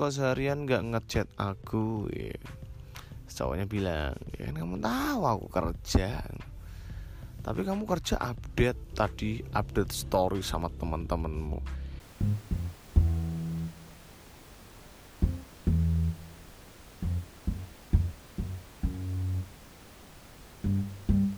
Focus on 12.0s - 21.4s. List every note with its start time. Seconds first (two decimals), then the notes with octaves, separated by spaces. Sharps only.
12.21 G#2
12.51 F2
12.96 E2
15.22 F2
15.67 E2
17.02 F2
17.47 F#2
17.93 F2
18.38 F#2
18.83 F#2
20.64 G2
21.09 G2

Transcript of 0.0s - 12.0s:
kok seharian nggak ngechat aku? Ya. Cowoknya bilang ya kan kamu tahu aku kerja. Tapi kamu kerja update tadi update story sama teman-temanmu.